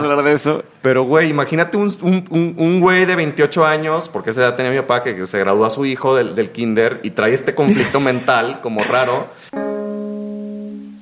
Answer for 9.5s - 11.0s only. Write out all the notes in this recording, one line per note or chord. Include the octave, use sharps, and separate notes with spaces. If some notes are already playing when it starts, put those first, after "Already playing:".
G#3 C#4